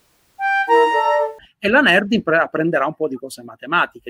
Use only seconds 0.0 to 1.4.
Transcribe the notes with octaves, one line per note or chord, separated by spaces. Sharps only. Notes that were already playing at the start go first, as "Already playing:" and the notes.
G5
E4 A#4 A#5
A4 D5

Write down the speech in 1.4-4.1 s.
e la nerd apprenderà un po' di cose matematiche.